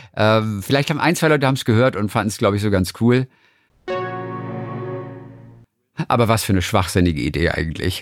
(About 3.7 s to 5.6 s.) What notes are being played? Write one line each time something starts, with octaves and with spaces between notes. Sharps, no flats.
A#2 C#3 F3 F#4 C#5